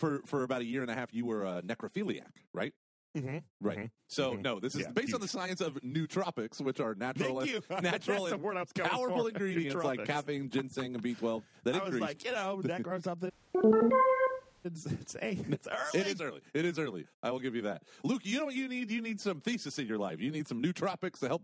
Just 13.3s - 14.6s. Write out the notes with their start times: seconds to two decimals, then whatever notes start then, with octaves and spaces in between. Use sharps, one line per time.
13.55 F#4
13.64 A3
13.73 A4
13.82 A#3
13.91 C5